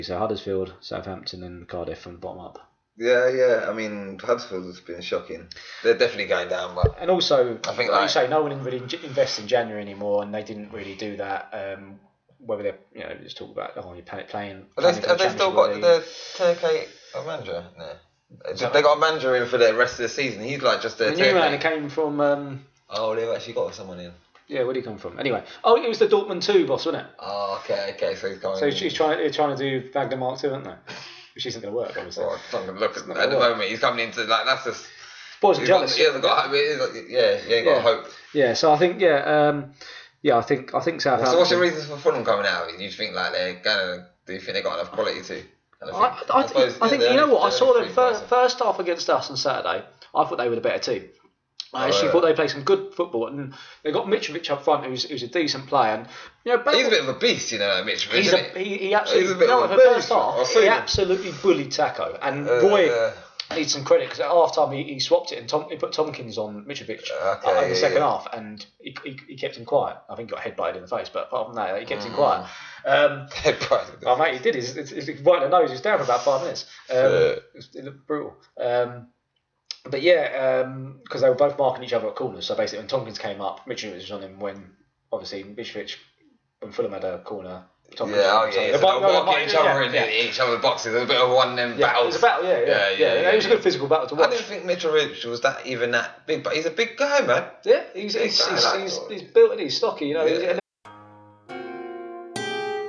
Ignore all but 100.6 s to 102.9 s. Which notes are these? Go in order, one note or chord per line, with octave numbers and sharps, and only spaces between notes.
G#2
A#3 C4 F4 F#4
G4 G#4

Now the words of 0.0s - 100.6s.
So Huddersfield, Southampton, and Cardiff from bottom up. Yeah, yeah. I mean, Huddersfield has been shocking. They're definitely going down, but And also, I think, like, you say, no one really invests in January anymore, and they didn't really do that. Um, whether they're you know just talk about oh you're playing. playing have they, have the they still got League. the 10k manager? No. They got a manager in for the rest of the season. He's like just The a new man 10K. came from um, Oh, they've actually got someone in. Yeah where did he come from? Anyway, oh it was the Dortmund two boss, wasn't it? Oh, okay, okay. So he's going. So he's, he's trying he's trying to do Wagner Mark two, isn't they? Which isn't going to work, obviously. Oh, I'm gonna look at, not at the work. moment. He's coming into like that's just. Boys are He's got, jealous. he hasn't got. got- Yeah, he ain't got Yeah. hope. Yeah, so I think yeah, um, yeah, I think I think Southampton. So what's the reasons for Fulham coming out? Do you think like they're gonna? Do you think they got enough quality to? kind of I, thing? I, suppose, think, I think they're you know what I saw them first, first half against us on Saturday. I thought they were the better team. I actually yeah. thought they played some good football, and they got Mitrovic up front, who's, who's a decent player. And you know, He's a bit of a beast, you know, Mitch. He's a, he? he, absolutely He's a bit no, of a beast. half, he him. absolutely bullied Sakho, and Uh, Roy needs some credit because at half time he, he swapped it and Tom, he put Tomkins on Mitrovic Uh, Okay, uh, in the second yeah. half, and he, he, he kept him quiet. I think he got headbutted in the face, but apart from that, he kept Mm. him quiet. Um, Oh mate, he did. He's, it's, it's right in the nose. He was down for about five minutes. Um, it, was, it looked brutal. Um, but yeah, um, because they were both marking each other at corners. So basically, when Tomkins came up, Mitrovic was on him. When obviously Mitrovic, when Fulham had a corner, Tomkins Yeah, oh was yeah, on him. So no, no, each other in yeah. each other's boxes. A bit of one them Yeah, battles. it was a battle. Yeah, yeah, Yeah, yeah. it was a good physical battle to I didn't think Mitrovic was that even that big, but he's a big guy, man. Yeah, he's he's, guy, he's, he's, oh, he's built and he's stocky, you know, and